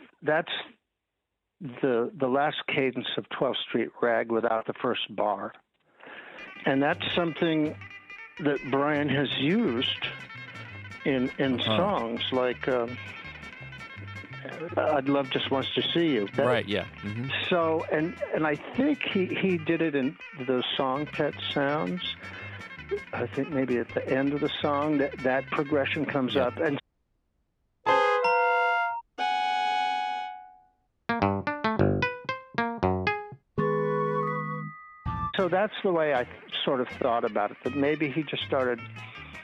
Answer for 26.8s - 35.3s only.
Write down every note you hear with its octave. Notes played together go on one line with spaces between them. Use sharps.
G#4 B4 C5 A5
F5 A#5
F#5 G#5
A#3
G2
D4
A3
G1
B4
C5
A#3
F#2
G#4
D#3 G#3 B3 G#4 B4 C6 C#6 A6
D#6 B6
A#1 E2 G#2 A5 D6